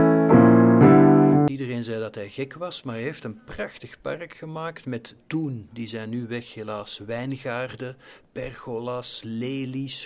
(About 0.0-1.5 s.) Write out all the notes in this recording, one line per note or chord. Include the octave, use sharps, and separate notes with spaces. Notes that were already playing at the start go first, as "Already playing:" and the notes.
Already playing: E3 A3 C#4 E4
A#2 F3 A#3 C#4 E4
D3 G3 B3 E4 A4
D3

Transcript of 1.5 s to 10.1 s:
Iedereen zei dat hij gek was, maar hij heeft een prachtig park gemaakt met toen, die zijn nu weg helaas, wijngaarden, pergola's, lelies,